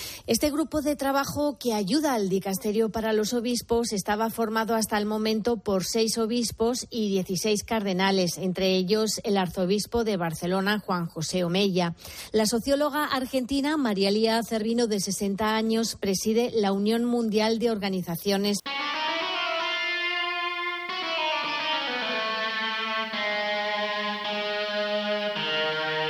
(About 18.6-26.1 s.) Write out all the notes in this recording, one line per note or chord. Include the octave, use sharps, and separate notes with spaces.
C#4
D4
D#4
E4
F#4
F4
E4
F4
F#4
E4
D#4
D4
D4
D#4
C#4
B3
A3
G#3
G#3
D#3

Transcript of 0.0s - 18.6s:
Este grupo de trabajo que ayuda al dicasterio para los obispos estaba formado hasta el momento por seis obispos y dieciséis cardenales, entre ellos el arzobispo de Barcelona, Juan José Omeya. La socióloga argentina María Lía Cervino, de 60 años, preside la Unión Mundial de Organizaciones